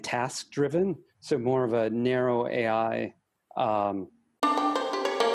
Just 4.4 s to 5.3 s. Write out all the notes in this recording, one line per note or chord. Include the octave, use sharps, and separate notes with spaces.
D4
G5
C5
G4
C#5
A#3